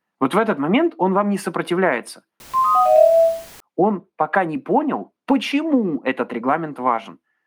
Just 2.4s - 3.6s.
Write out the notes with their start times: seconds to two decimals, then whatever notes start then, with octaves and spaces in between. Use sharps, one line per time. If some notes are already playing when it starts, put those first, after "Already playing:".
2.54 C6
2.64 D#6
2.75 F#5
2.85 D#5
2.96 E5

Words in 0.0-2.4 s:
Вот в этот момент он вам не сопротивляется.